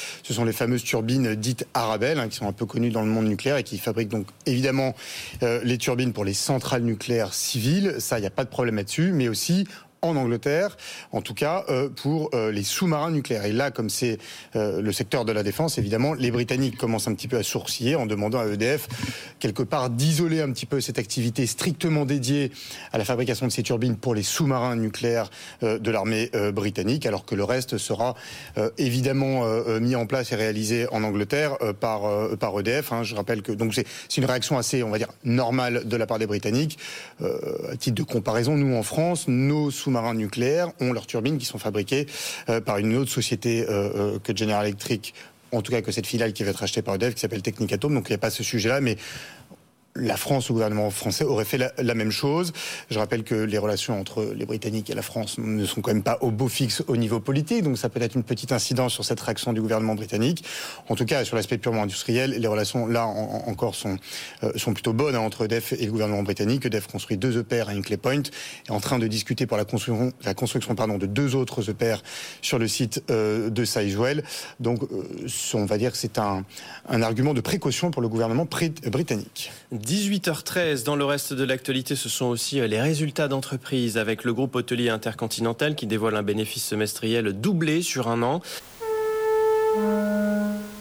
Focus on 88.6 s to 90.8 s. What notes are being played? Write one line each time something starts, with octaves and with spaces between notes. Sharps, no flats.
A4
G#3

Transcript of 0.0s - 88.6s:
Ce sont les fameuses turbines dites Arabelle, hein, qui sont un peu connues dans le monde nucléaire et qui fabriquent donc évidemment euh, les turbines pour les centrales nucléaires civiles. Ça, il n'y a pas de problème là-dessus, mais aussi en Angleterre, en tout cas euh, pour euh, les sous-marins nucléaires. Et là, comme c'est euh, le secteur de la défense, évidemment, les Britanniques commencent un petit peu à sourciller en demandant à EDF quelque part d'isoler un petit peu cette activité strictement dédiée à la fabrication de ces turbines pour les sous-marins nucléaires de l'armée britannique, alors que le reste sera évidemment mis en place et réalisé en Angleterre par par EDF. Hein. Je rappelle que donc c'est une réaction assez, on va dire, normale de la part des Britanniques. à titre de comparaison, nous en France, nos sous sous-marins nucléaires ont leurs turbines qui sont fabriquées euh, par une autre société euh, euh, que General Electric en tout cas que cette filiale qui va être achetée par EDF, qui s'appelle Technicatom. Donc il n'y a pas ce sujet-là, mais la France, le gouvernement français, aurait fait la, même chose. Je rappelle que les relations entre les Britanniques et la France ne sont quand même pas au beau fixe au niveau politique, donc ça peut être une petite incidence sur cette réaction du gouvernement britannique. En tout cas, sur l'aspect purement industriel, les relations là encore sont euh, sont plutôt bonnes hein, entre EDF et le gouvernement britannique. EDF construit deux EPR à Hinkley Point, est en train de discuter pour la construction, la construction pardon, de deux autres EPR sur le site euh, de Sizewell. Donc, euh, on va dire que c'est un, un argument de précaution pour le gouvernement britannique. 18h13, dans le reste de l'actualité, ce sont aussi euh, les résultats d'entreprise avec le groupe hôtelier intercontinental qui dévoile un bénéfice semestriel doublé sur un an